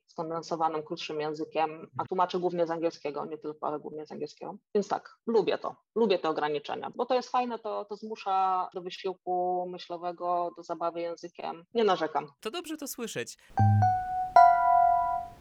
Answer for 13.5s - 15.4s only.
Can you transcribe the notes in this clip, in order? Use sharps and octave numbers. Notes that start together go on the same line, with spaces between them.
G#2 G5
F#5
F5 F#5 B5